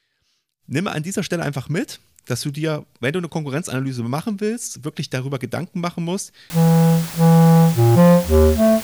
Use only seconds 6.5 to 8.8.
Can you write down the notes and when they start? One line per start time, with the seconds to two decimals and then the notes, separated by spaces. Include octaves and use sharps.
6.53 E3
7.16 E3
7.75 A#2
7.96 F3
8.26 D#2
8.57 A3